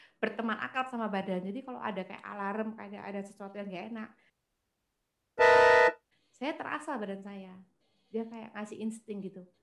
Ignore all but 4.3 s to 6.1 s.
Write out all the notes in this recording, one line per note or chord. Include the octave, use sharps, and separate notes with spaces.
A#4 B4 D#5 E5 A5